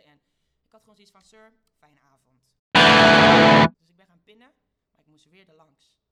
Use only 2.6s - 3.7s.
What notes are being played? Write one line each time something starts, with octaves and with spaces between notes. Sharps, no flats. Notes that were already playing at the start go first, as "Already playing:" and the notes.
D2 E3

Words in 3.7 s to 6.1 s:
Dus ik ben gaan pinnen, maar ik moest weer er langs.